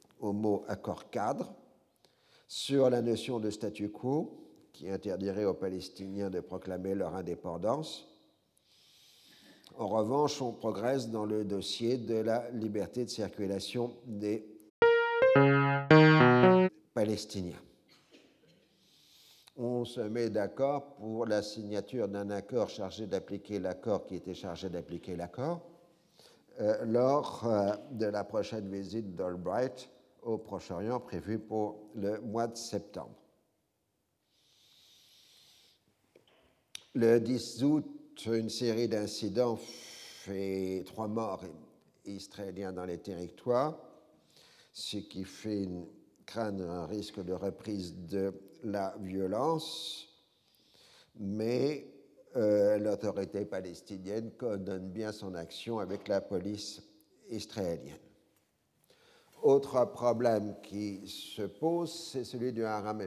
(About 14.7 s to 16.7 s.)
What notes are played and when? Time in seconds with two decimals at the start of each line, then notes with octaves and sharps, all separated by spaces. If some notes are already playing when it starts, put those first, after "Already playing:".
14.82 A#4
15.22 C5
15.35 C#3
15.91 D#3
16.20 B2
16.43 F#3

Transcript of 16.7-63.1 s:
Palestiniens on se met d'accord pour la signature d'un accord chargé d'appliquer l'accord qui était chargé d'appliquer l'accord euh, lors euh, de la prochaine visite d'Albright au Proche-Orient prévue pour le mois de septembre. Le 10 août, une série d'incidents fait trois morts israéliens dans les territoires, ce qui fait craindre un risque de reprise de la violence, mais euh, l'autorité palestinienne coordonne bien son action avec la police israélienne. Autre problème qui se pose, c'est celui du haram